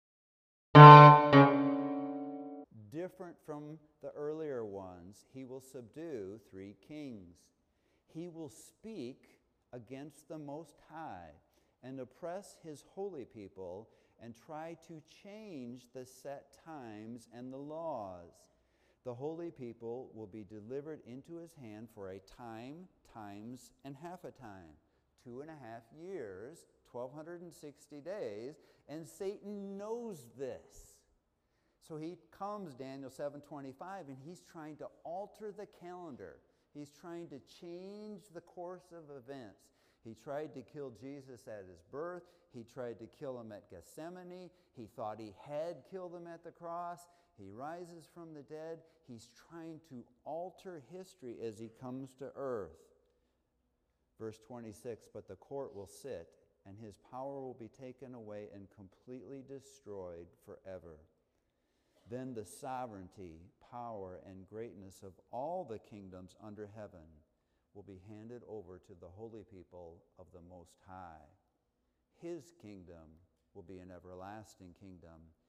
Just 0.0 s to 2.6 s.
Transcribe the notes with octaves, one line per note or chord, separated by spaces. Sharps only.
D3
C#3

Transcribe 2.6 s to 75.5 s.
different from the earlier ones, he will subdue three kings. He will speak against the Most High and oppress his holy people and try to change the set times and the laws. The holy people will be delivered into his hand for a time, times, and half a time. Two and a half years, 1260 days, and Satan knows this. So he comes, Daniel 7:25, and he's trying to alter the calendar. He's trying to change the course of events. He tried to kill Jesus at his birth. He tried to kill him at Gethsemane. He thought he had killed him at the cross. He rises from the dead. He's trying to alter history as he comes to earth. Verse 26 But the court will sit, and his power will be taken away and completely destroyed forever. Then the sovereignty, power, and greatness of all the kingdoms under heaven will be handed over to the holy people of the Most High. His kingdom will be an everlasting kingdom,